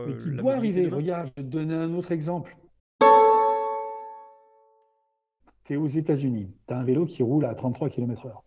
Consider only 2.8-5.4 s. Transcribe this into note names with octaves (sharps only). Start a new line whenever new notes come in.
A4 C#5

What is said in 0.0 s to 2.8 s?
Euh, Mais qui doit arriver. Regarde, je vais te donner un autre exemple.